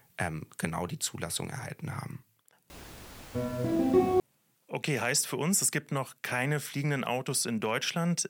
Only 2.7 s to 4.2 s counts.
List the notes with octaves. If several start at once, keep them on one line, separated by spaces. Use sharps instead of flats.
B2
E4
C4
F#4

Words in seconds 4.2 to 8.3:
Okay, heißt für uns, es gibt noch keine fliegenden Autos in Deutschland.